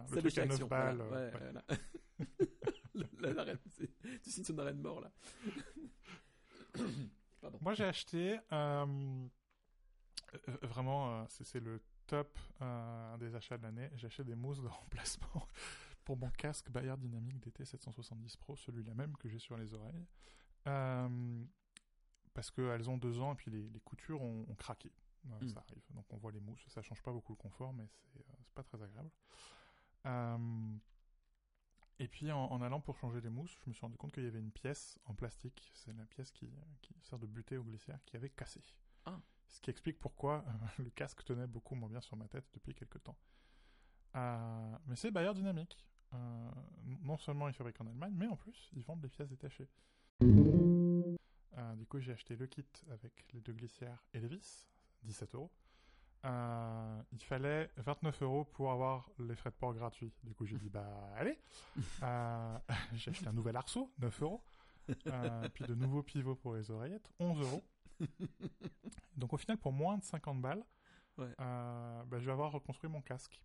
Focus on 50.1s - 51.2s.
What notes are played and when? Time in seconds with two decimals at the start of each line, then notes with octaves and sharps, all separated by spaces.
50.21 B2
50.29 G#2
50.37 D3
50.45 D#3
50.53 F3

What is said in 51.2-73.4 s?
Euh, du coup, j'ai acheté le kit avec les deux glissières et les vis, 17 euros. Euh, il fallait 29 euros pour avoir les frais de port gratuits. Du coup, j'ai dit, bah, allez. Euh, j'ai acheté un nouvel arceau, 9 euros. Puis de nouveaux pivots pour les oreillettes, 11 euros. Donc au final, pour moins de 50 balles, Ouais. bah, je vais avoir reconstruit mon casque.